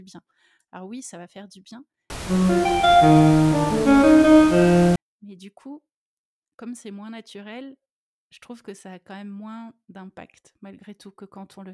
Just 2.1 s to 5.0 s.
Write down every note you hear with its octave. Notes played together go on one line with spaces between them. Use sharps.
F#3
F4
G5
F5
D#3
D4
A3
C#4
D#4
D#4
F3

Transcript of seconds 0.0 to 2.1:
bien. Alors oui ça va faire du bien,